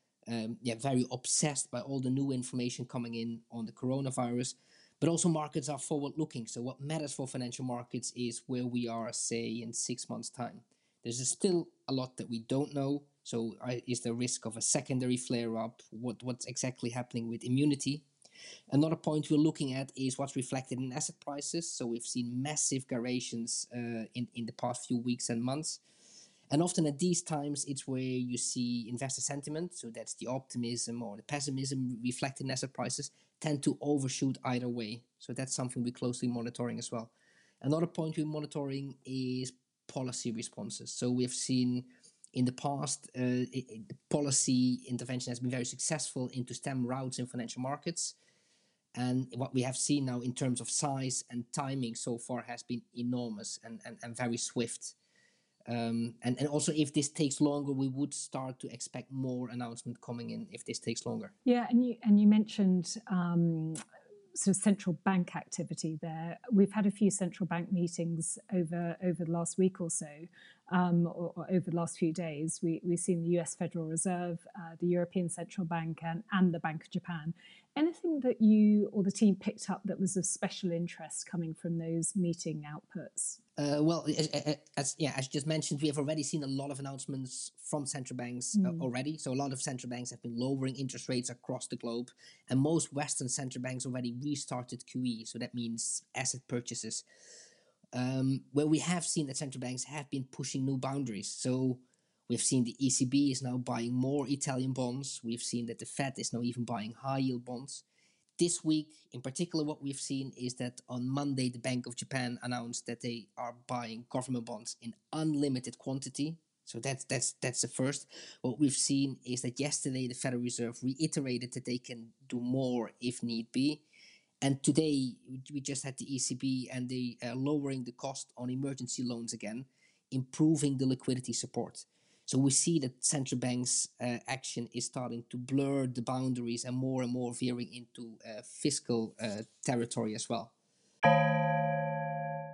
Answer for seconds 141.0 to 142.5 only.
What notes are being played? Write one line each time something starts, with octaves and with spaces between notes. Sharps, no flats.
D#3 C#5 F5 A5 G#6 D7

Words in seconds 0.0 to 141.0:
um, yeah, very obsessed by all the new information coming in on the coronavirus. But also, markets are forward looking. So, what matters for financial markets is where we are, say, in six months' time. There's still a lot that we don't know. So, is there risk of a secondary flare up? What, what's exactly happening with immunity? Another point we're looking at is what's reflected in asset prices. So, we've seen massive gyrations uh, in, in the past few weeks and months. And often at these times, it's where you see investor sentiment, so that's the optimism or the pessimism reflected in asset prices, tend to overshoot either way. So that's something we're closely monitoring as well. Another point we're monitoring is policy responses. So we've seen in the past, uh, it, policy intervention has been very successful into stem routes in financial markets. And what we have seen now in terms of size and timing so far has been enormous and, and, and very swift. Um, and, and also, if this takes longer, we would start to expect more announcement coming in if this takes longer. Yeah, and you and you mentioned um, sort of central bank activity there. We've had a few central bank meetings over over the last week or so, um, or, or, over the last few days. We, we've seen the US Federal Reserve, uh, the European Central Bank, and, and the Bank of Japan. Anything that you or the team picked up that was of special interest coming from those meeting outputs? Uh, well, as, as, yeah, as you just mentioned, we have already seen a lot of announcements from central banks uh, mm. already. So a lot of central banks have been lowering interest rates across the globe, and most Western central banks already restarted QE. So that means asset purchases um, where we have seen that central banks have been pushing new boundaries. So we've seen the ECB is now buying more Italian bonds. We've seen that the Fed is now even buying high yield bonds. This week, in particular, what we've seen is that on Monday, the Bank of Japan announced that they are buying government bonds in unlimited quantity. So that's that's that's the first. What we've seen is that yesterday the Federal Reserve reiterated that they can do more if need be. And today we just had the ECB and they are lowering the cost on emergency loans again, improving the liquidity support. So we see that central banks' uh, action is starting to blur the boundaries and more and more veering into uh, fiscal uh, territory as well.